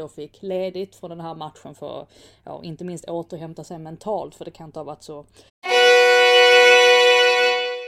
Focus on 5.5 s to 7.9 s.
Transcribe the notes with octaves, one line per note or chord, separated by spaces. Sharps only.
F#4 B4